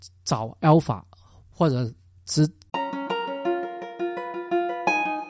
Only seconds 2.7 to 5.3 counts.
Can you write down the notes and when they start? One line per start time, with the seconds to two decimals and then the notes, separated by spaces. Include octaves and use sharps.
2.74 C#4 A#5
2.93 C#4
3.10 A#4 A#5
3.27 C#4
3.45 F4
3.63 A#4
3.82 A#4
3.99 F4
4.17 B4
4.34 F4
4.51 F4
4.69 B4
4.87 D#4 G#5
5.05 D#4